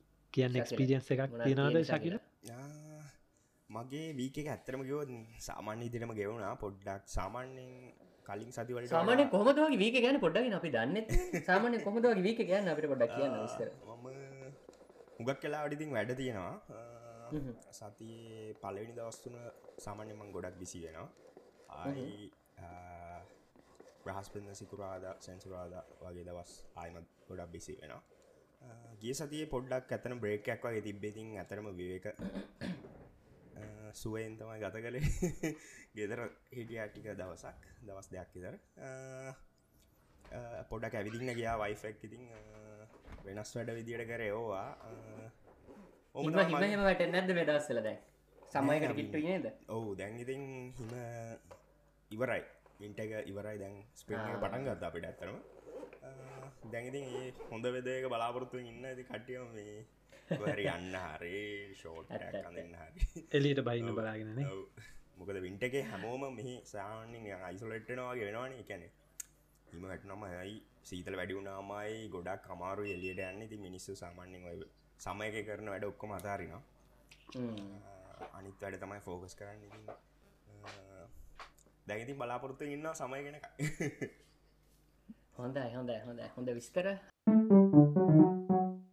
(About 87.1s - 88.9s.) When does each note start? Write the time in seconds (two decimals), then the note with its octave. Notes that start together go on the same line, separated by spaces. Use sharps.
87.27 A3
87.50 G3
87.73 D3
87.96 F#3
88.08 D#3
88.19 F#3
88.49 F#3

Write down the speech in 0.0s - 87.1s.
කියන්න එක්ස්පිරියන්ස එකක් තියෙනවාද ශකිල? මගේ වීක ඇත්තරම ගව සාමාන්‍ය දිනම ගෙවුණා. පොඩ්ඩක් සාමාන්‍යෙන් කලින් සතිවලට සාමානය කොමදවගේ වීක ගැන පොඩ්ඩගෙන අපි දන්න සාමානය කොමදවගේ වීක ගැන අපිට පොඩක් කියන්න විස්තර. මම හුගක් කලා අඩිතින් වැඩ තියෙනවා. සතියේ පලවෙනි දවස්තුන සාමාන්‍යමං ගොඩක් බිසි වෙනවා. ආයි බ්‍රහස්පන්න සිකුරාද සැන්සුරාද වගේ දවස් ආයමත් ගොඩක් බිසි වෙනවා. ගිය සතිය පොඩ්ඩක් ඇතන බ්‍රේක්යක් වගේ තිබ්බෙතින් ඇතරම විවේක සුවයෙන් තමයි ගත කළේ. ගෙදර හිටිය ටික දවසක් දවස් දෙයක් ඉදර පොඩක් ඇවිදින්න ගියා වයිෆෙක් ඉතින් වෙනස් වැඩ විදියට කර ඕවා. ඔම හිමහෙම වැට නැද වෙදස්සල දැන්? සමයකට කිට්ට නේද? ඔවු දැන් ඉතින් හිම ඉවරයි. ඉන්ටක ඉවරයි. දැන් ස්පේන පටන් ගත්තා අපිට ඇත්තරම දැඟඉතින් ඒ හොඳ වෙදක බලාපොරත්තු ඉන්න. ඇති කට්ටියම මේ හරි අන්න හරේ ෂෝට් කඳන්න හරි. එලියට බයින්න බලාගෙනන. මොකද වින්ටගේ හැමෝම මෙහි සානින් අයිසොලෙට්ටනවා ගෙනවාන එකැනෙ හිම වැටනම ඇයි සීතල වැඩිවුනාමයි ගොඩක් කමාරු එලියට යන්න. ති මිනිස්සු සාමාන්‍යෙන් ඔය සමයක කරන වැඩ ඔක්කොම අතාරිනවා. අනිත් වැඩ තමයි ෆෝකස් කරන්න ඉතින් දැගතින් බලාපොරොත්තු ඉන්න සමයගෙන හොඳයි හොඳ හොඳ හොඳ විස්තර.